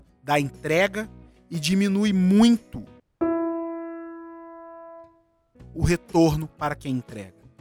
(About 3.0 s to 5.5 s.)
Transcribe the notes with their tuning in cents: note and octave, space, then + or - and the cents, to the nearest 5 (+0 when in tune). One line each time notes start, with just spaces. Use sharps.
E4 +15